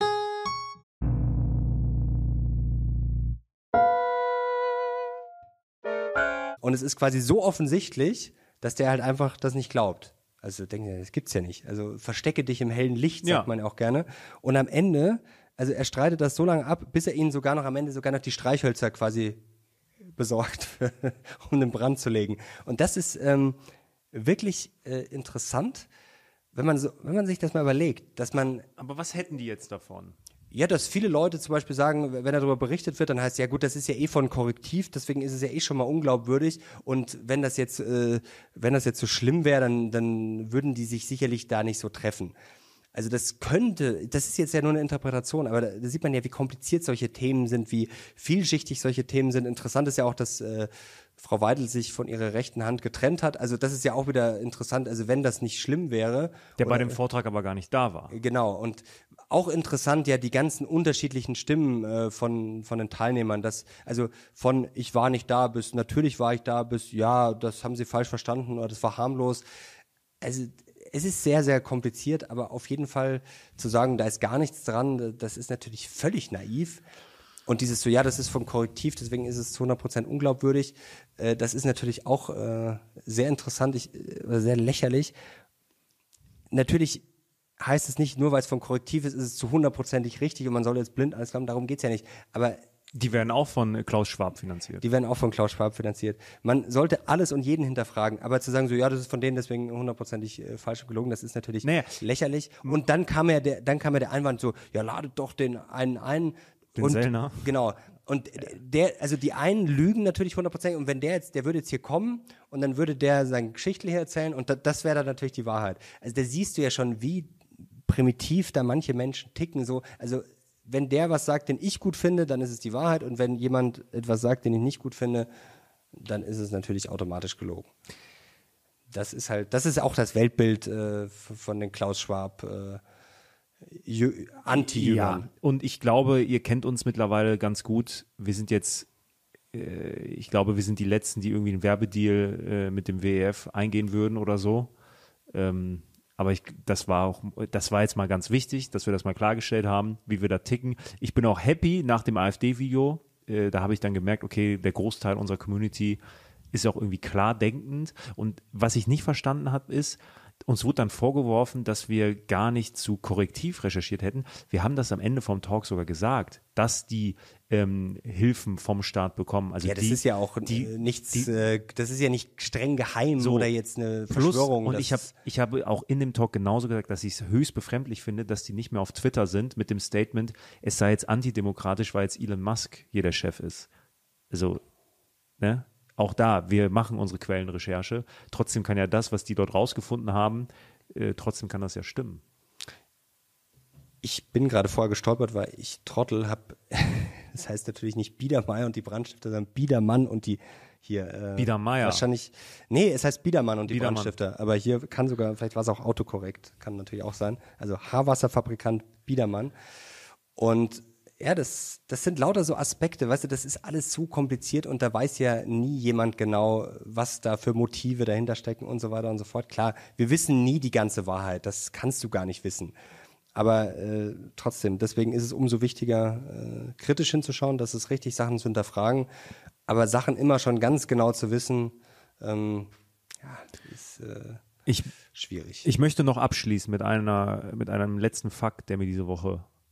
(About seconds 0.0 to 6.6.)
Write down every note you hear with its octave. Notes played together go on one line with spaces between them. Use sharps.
G#4
C#6
A#1 B2 D3
B4 F5
A3 G#4 A#4 D5
C#4 C5 E5 G5 G#5 F6 F#6